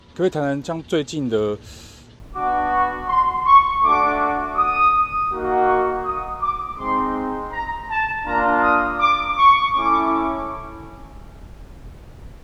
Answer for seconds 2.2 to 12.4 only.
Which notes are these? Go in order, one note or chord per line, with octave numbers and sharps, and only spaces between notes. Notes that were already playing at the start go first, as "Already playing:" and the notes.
B3 D4 F#4 D6
C#6
C6
C#6
A3 D4 F#4 D6
D#6
A#3 D#4 F#4
C#6
D#6
D6
G#3 C4 D#4 C6
A#5
A5
A#3 D4 F4 A#5
D#6
D6
C#6
A3 C#4 E4 D6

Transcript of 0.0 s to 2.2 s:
可以谈谈像最近的。